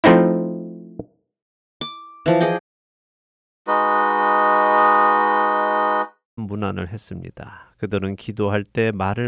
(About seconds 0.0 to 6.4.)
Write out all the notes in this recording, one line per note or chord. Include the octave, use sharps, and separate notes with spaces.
F3 A3 C4 D#4 E4
D6
E3 F3
G#4 D5 D#5 G5
G#3 D#4 F#4 B4